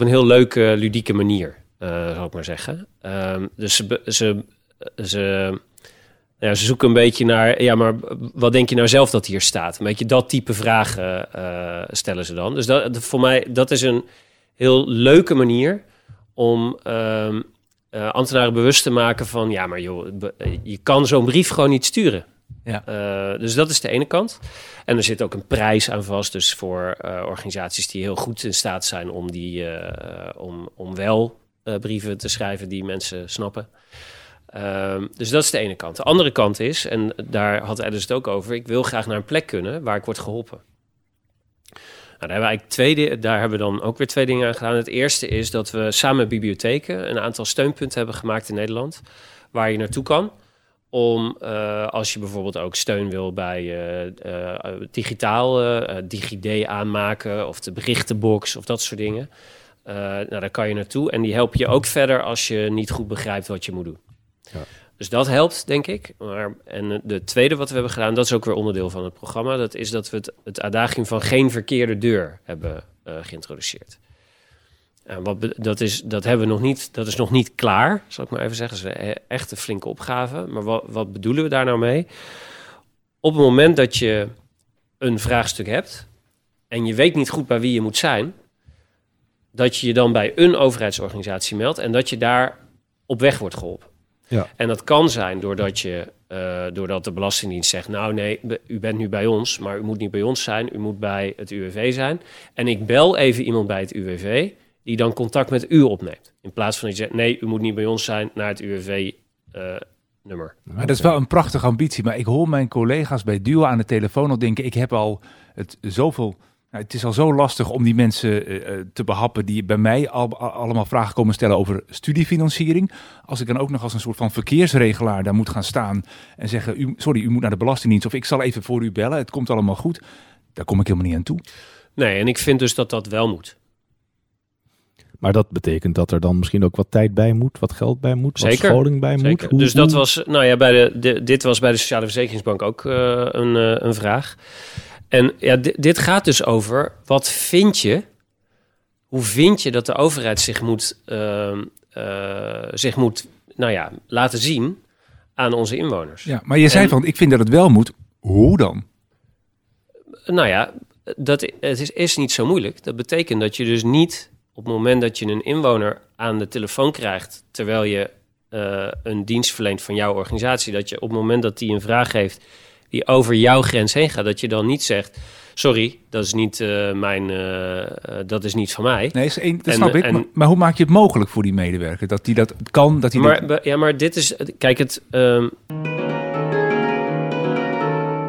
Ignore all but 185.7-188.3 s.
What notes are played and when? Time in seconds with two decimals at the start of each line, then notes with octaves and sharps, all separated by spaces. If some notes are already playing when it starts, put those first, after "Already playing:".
Already playing: D#3
185.85 B4
185.97 F#3 A#3 C#4
186.09 A#4
186.34 D#3 A4
186.52 G#4
186.70 F#3 A#3 C#4 A#4
186.83 A#4
186.89 B4
187.07 D#3
187.31 B4
187.44 F#3 A#3 C#4
187.56 A#4
187.73 A#4
187.81 D#3 A4